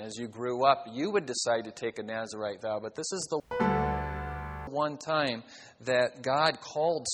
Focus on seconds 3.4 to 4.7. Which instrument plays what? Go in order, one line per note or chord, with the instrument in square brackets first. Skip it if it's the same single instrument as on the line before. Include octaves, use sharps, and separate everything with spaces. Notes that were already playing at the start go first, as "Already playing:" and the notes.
[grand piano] B4
D2 D3 G3 A4